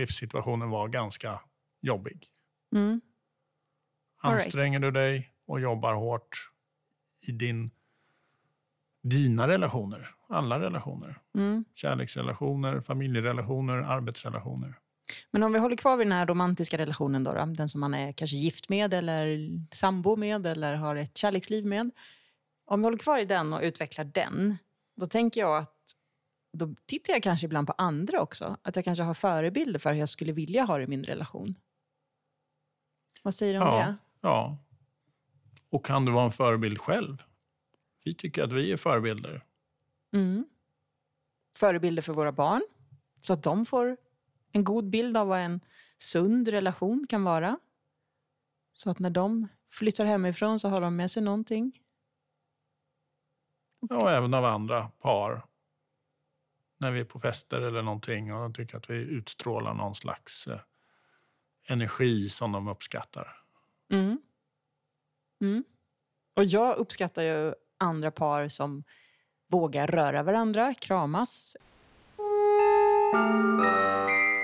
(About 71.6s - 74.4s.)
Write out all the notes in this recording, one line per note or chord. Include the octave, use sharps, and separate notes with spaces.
G#4
A5
A3 G4 F6
G2 D#6 E6 A#6
B6 C7 D7